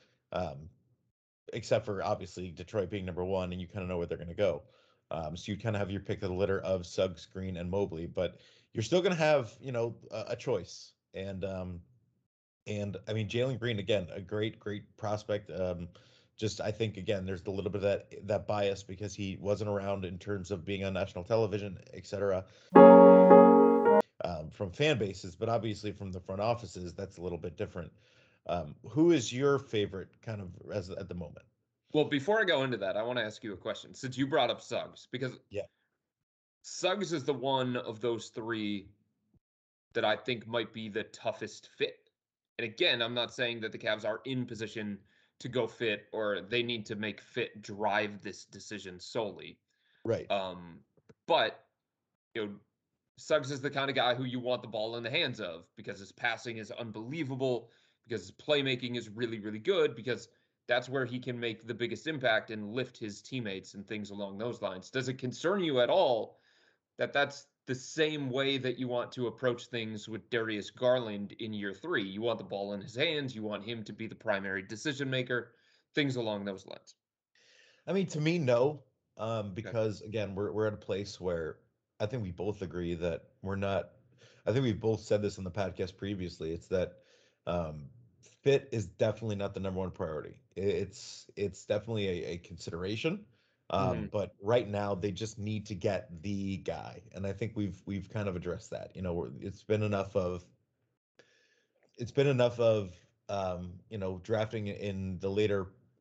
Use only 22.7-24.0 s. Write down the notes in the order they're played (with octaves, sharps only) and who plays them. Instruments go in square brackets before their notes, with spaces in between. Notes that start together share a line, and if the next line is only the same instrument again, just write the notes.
[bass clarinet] F#3 [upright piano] A#3 C#4 G#4
[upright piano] A#3 C#4 G#4
[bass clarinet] G#3 [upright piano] A#4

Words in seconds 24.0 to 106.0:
um, from fan bases, but obviously from the front offices, that's a little bit different. Um, who is your favorite kind of as at the moment? Well, before I go into that, I want to ask you a question since you brought up Suggs because Yeah. Suggs is the one of those three that I think might be the toughest fit. And again, I'm not saying that the Cavs are in position to go fit or they need to make fit drive this decision solely. Right. Um, but you know, Suggs is the kind of guy who you want the ball in the hands of because his passing is unbelievable, because his playmaking is really, really good, because that's where he can make the biggest impact and lift his teammates and things along those lines. Does it concern you at all that that's the same way that you want to approach things with Darius Garland in year three? You want the ball in his hands, you want him to be the primary decision maker, things along those lines. I mean, to me, no, um, because again, we're we're at a place where I think we both agree that we're not. I think we've both said this on the podcast previously. It's that um, fit is definitely not the number one priority. It's it's definitely a, a consideration, um, but right now they just need to get the guy, and I think we've we've kind of addressed that. You know, it's been enough of it's been enough of um, you know drafting in the later